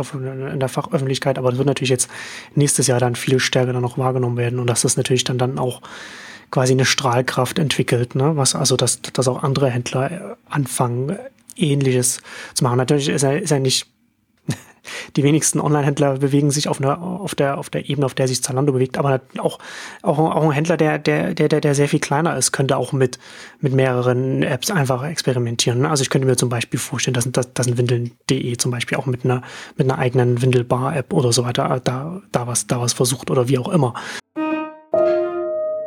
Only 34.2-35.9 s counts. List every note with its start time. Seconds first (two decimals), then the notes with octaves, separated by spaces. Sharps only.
34.37 D#4
34.94 F4 D#5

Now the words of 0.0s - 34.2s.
in der Fachöffentlichkeit, aber das wird natürlich jetzt nächstes Jahr dann viel stärker dann noch wahrgenommen werden und dass das natürlich dann dann auch quasi eine Strahlkraft entwickelt, ne? Was also, dass, dass auch andere Händler äh, anfangen, ähnliches zu machen. Natürlich ist er, ist er nicht die wenigsten Online-Händler bewegen sich auf, einer, auf, der, auf der Ebene, auf der sich Zalando bewegt, aber auch, auch, auch ein Händler, der, der, der, der sehr viel kleiner ist, könnte auch mit, mit mehreren Apps einfach experimentieren. Also ich könnte mir zum Beispiel vorstellen, dass, dass, dass ein Windeln.de zum Beispiel auch mit einer, mit einer eigenen Windelbar-App oder so weiter da, da, was, da was versucht oder wie auch immer.